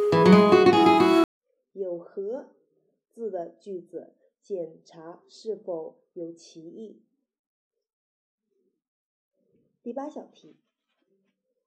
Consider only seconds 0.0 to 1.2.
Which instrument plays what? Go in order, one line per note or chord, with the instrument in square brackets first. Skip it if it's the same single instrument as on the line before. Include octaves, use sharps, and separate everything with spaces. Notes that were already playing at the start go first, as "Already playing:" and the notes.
Already playing: [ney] G#4
[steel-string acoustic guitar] E3
F#3
G#3
F#4
F#4
[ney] E4 [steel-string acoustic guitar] G#4
[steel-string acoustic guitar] G#4
F#4